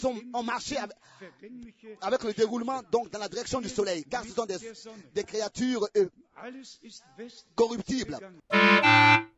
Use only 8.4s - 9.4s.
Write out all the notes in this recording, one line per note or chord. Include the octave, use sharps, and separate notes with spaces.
G3 G#3 F4 A4
A2 D4 G5 A5